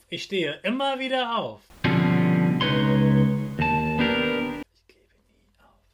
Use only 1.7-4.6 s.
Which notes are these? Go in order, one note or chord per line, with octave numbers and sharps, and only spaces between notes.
B2 D3 F3 G3 C4 C#4
C#2 D#4 B4 C#5 C6
D#2 A5
B3 D4 G4 A#4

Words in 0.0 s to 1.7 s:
Ich stehe immer wieder auf.